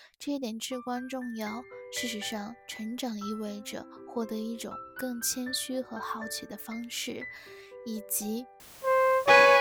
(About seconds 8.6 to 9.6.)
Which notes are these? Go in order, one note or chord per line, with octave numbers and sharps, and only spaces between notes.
C5
B4 C#5 G#5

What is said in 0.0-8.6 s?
这一点至关重要。事实上，成长意味着获得一种更谦虚和好奇的方式，以及